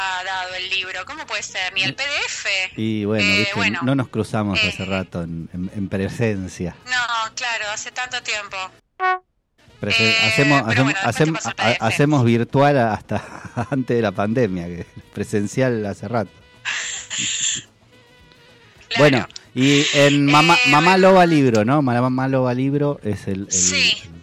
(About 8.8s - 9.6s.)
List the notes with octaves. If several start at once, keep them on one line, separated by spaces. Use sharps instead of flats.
F#4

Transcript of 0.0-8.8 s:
dado el libro. ¿Cómo puede ser? ¿Ni el PDF? Y bueno, eh, no nos cruzamos hace eh, rato en, presencia. No, claro, hace tanto tiempo.